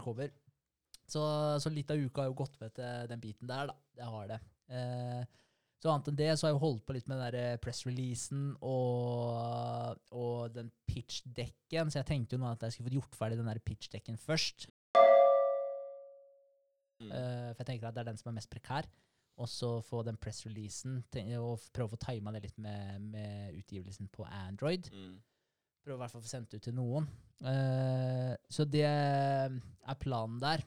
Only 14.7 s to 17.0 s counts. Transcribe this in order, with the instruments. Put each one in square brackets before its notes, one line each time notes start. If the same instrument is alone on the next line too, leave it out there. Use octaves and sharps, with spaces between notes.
[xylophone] C#5 E5 F5 D6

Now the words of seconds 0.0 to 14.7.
kommer. Så, så litt av uka har jo gått med til den biten der, da. Det har det. Eh, så annet enn det så har jeg jo holdt på litt med den der eh, press-releasen og, og den pitch-dekken. Så jeg tenkte jo nå at jeg skulle få gjort ferdig den der pitch-dekken først.